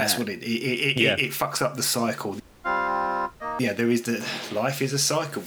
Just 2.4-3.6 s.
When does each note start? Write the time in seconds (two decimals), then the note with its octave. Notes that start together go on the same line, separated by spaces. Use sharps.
2.65 G3 C4 F4 F5
3.41 A#3 D#4 D#5